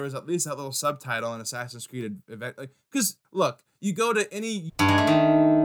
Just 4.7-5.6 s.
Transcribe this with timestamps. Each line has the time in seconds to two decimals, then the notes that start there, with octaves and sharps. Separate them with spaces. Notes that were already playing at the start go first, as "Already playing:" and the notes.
4.79 G2
4.88 G#3
4.98 A3
5.07 D#3